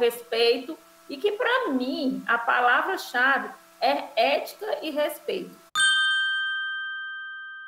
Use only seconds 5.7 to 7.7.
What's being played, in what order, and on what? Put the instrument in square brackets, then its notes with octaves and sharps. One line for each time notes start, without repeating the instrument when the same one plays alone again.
[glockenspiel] D#6 G6 G7